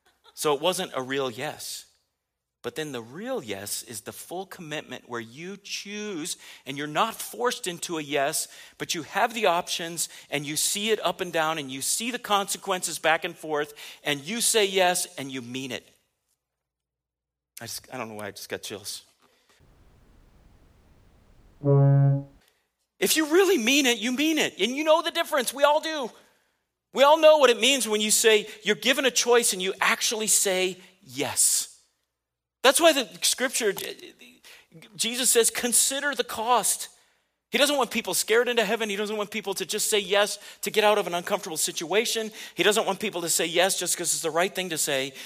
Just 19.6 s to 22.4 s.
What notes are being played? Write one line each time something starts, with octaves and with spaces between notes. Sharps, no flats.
C#3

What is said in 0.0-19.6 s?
So it wasn't a real yes. But then the real yes is the full commitment where you choose and you're not forced into a yes, but you have the options and you see it up and down and you see the consequences back and forth and you say yes and you mean it. I, just, I don't know why I just got chills.